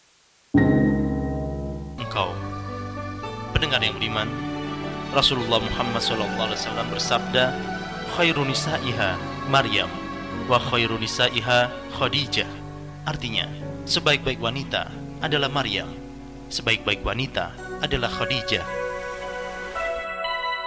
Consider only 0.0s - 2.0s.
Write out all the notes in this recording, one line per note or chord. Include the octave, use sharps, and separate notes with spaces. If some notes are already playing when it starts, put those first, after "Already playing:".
C#2 D#3 C4 A#6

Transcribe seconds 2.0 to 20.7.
engkau. Pendengar yang beriman, Rasulullah Muhammad SAW bersabda, "Khairu nisaiha Maryam wa khairu nisaiha Khadijah." Artinya, sebaik-baik wanita adalah Maryam, sebaik-baik wanita adalah Khadijah.